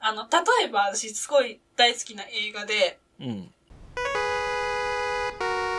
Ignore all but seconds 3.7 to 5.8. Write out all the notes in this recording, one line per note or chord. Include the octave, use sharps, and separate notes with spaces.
B4
C#5
G#4 B4
F#4 A#4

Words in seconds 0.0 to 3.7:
あの、例えば私すごい大好きな映画で、うん。